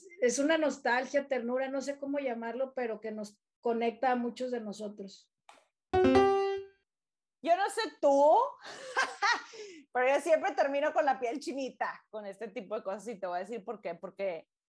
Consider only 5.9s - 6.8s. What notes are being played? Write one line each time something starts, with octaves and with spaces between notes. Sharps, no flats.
F#4
C4
G4